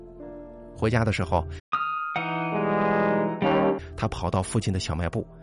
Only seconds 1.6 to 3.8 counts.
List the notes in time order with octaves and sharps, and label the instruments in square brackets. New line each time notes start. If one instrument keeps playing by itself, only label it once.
[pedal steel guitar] D#6 F6
E3 D#4 F#5
[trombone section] B1 G3 G#3
[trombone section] D#2 [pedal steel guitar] G3 C#4